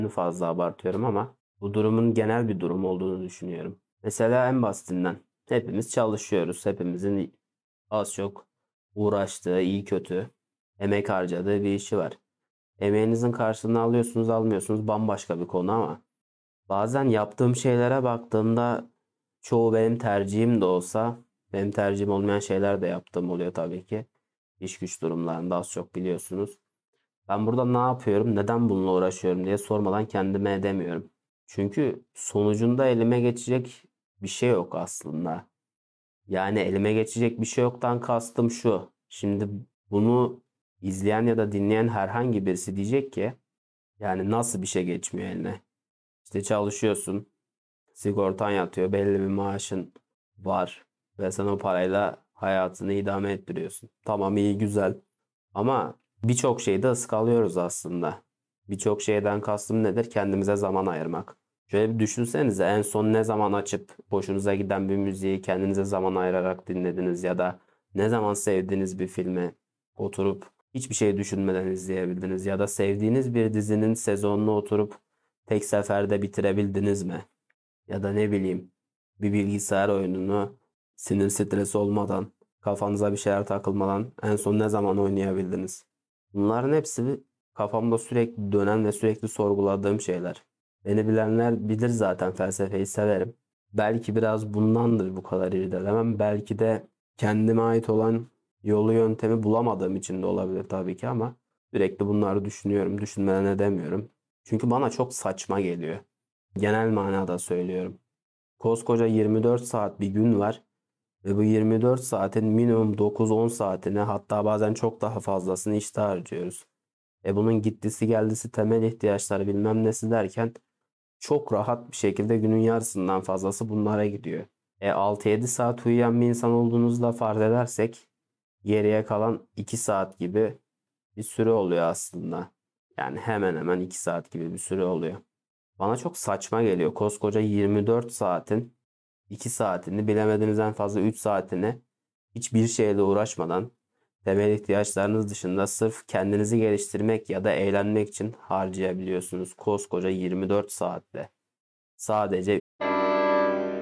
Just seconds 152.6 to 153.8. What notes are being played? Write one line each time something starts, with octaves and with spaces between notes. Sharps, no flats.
F#2 D#3 G3 D4 E4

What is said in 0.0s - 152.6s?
mi fazla abartıyorum ama bu durumun genel bir durum olduğunu düşünüyorum. Mesela en basitinden hepimiz çalışıyoruz. Hepimizin az çok uğraştığı, iyi kötü, emek harcadığı bir işi var. Emeğinizin karşılığını alıyorsunuz almıyorsunuz bambaşka bir konu ama bazen yaptığım şeylere baktığımda çoğu benim tercihim de olsa benim tercihim olmayan şeyler de yaptığım oluyor tabii ki. İş güç durumlarında az çok biliyorsunuz. Ben burada ne yapıyorum, neden bununla uğraşıyorum diye sormadan kendime edemiyorum. Çünkü sonucunda elime geçecek bir şey yok aslında. Yani elime geçecek bir şey yoktan kastım şu. Şimdi bunu izleyen ya da dinleyen herhangi birisi diyecek ki yani nasıl bir şey geçmiyor eline? İşte çalışıyorsun, sigortan yatıyor, belli bir maaşın var ve sen o parayla hayatını idame ettiriyorsun. Tamam iyi güzel ama birçok şeyde ıskalıyoruz aslında. Birçok şeyden kastım nedir? Kendimize zaman ayırmak. Şöyle bir düşünsenize en son ne zaman açıp hoşunuza giden bir müziği kendinize zaman ayırarak dinlediniz ya da ne zaman sevdiğiniz bir filmi oturup hiçbir şey düşünmeden izleyebildiniz ya da sevdiğiniz bir dizinin sezonunu oturup tek seferde bitirebildiniz mi? Ya da ne bileyim bir bilgisayar oyununu sinir stres olmadan, kafanıza bir şeyler takılmadan en son ne zaman oynayabildiniz? Bunların hepsi kafamda sürekli dönen ve sürekli sorguladığım şeyler. Beni bilenler bilir zaten felsefeyi severim. Belki biraz bundandır bu kadar irdelemem. Belki de kendime ait olan yolu yöntemi bulamadığım için de olabilir tabii ki ama sürekli bunları düşünüyorum. Düşünmeden edemiyorum. Çünkü bana çok saçma geliyor. Genel manada söylüyorum. Koskoca 24 saat bir gün var ve bu 24 saatin minimum 9-10 saatini hatta bazen çok daha fazlasını işte harcıyoruz. E bunun gittisi geldisi temel ihtiyaçları bilmem nesi derken çok rahat bir şekilde günün yarısından fazlası bunlara gidiyor. E 6-7 saat uyuyan bir insan olduğunuzda farz edersek geriye kalan 2 saat gibi bir süre oluyor aslında. Yani hemen hemen 2 saat gibi bir süre oluyor. Bana çok saçma geliyor. Koskoca 24 saatin 2 saatini bilemediğiniz en fazla 3 saatini hiçbir şeyle uğraşmadan temel ihtiyaçlarınız dışında sırf kendinizi geliştirmek ya da eğlenmek için harcayabiliyorsunuz. Koskoca 24 saatte. Sadece